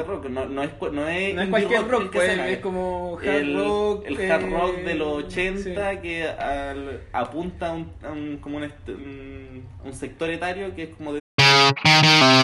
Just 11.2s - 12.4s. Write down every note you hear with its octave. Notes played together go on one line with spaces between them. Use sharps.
C#3
D#3
D#3
C3